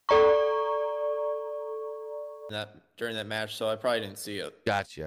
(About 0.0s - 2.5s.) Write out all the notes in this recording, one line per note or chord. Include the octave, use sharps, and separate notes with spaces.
A4 D5 A#5 C#6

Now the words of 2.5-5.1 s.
that during that match, so I probably didn't see it. Gotcha.